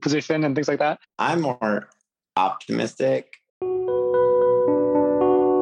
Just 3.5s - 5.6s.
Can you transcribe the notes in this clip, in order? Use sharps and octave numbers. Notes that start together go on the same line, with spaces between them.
F#4
B4
B4
B4
D4
D4
F#4